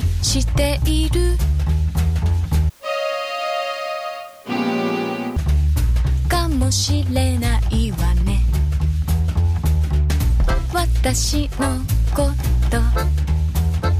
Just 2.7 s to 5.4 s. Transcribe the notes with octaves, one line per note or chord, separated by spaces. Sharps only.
C#5 D#5 F5
A#2 F3 G#3 B3 C#4 G4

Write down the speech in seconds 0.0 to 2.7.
しているか